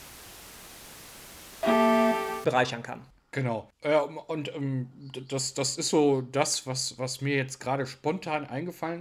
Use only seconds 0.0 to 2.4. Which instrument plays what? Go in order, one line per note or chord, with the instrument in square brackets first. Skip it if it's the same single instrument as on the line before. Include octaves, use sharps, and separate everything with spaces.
[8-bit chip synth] A#3 E5 [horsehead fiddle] G4 A4